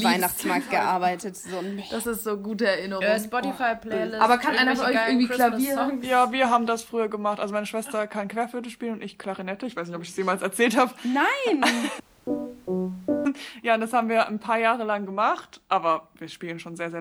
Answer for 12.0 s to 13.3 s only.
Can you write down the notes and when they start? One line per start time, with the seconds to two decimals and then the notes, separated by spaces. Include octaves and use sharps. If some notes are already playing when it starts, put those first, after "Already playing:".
12.27 B3 D4
12.67 F#3
13.08 B3 D4